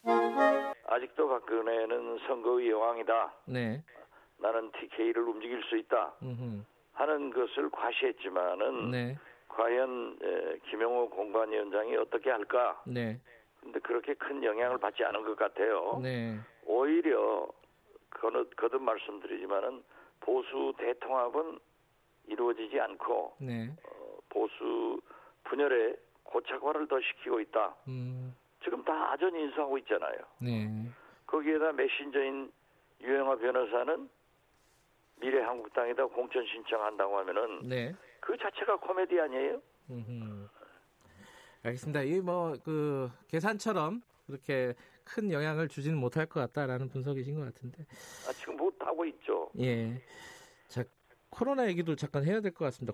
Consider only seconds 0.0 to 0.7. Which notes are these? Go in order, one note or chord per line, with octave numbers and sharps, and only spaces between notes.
A#3 F4 G#4 F5
G#5
C#4 G#4 D#5
C#5